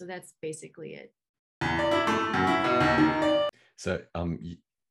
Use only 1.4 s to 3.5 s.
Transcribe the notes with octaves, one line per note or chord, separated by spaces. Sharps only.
E2
D5
E4
A3
F#2
E4
B2
D#2
D#3
D5